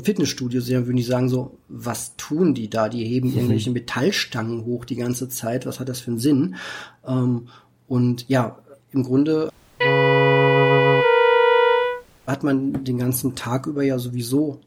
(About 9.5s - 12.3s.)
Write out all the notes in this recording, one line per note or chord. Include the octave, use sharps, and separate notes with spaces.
C#3 B4
A#4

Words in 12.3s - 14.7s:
hat man den ganzen Tag über ja sowieso